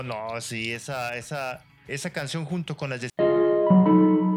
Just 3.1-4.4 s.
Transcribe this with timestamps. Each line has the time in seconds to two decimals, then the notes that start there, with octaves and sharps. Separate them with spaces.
3.19 F4 G#4 D#5
3.67 F#3 B5
3.86 D#4 A4 B5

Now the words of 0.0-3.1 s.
no, sí, esa, esa, esa canción junto con las de